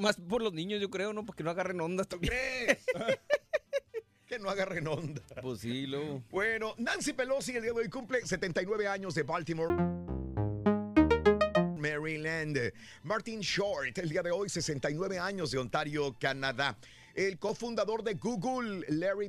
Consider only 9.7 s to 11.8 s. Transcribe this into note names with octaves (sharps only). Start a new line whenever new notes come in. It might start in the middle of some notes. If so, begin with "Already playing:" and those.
Already playing: F2 F4
F3
C2
G#2
G#3
D#2 D#4
A#4
G#3 G#4
D#5
F3 D#5